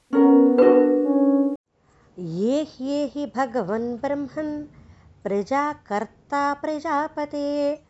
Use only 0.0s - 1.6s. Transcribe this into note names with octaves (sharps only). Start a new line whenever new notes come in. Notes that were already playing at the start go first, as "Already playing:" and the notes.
B3 C#4 A#4 F#5
D4 F#4 A#4 B4
C#4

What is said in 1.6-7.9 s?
ये ह्येहि भगवन् ब्रह्मन् प्रजाकर्ता प्रजापते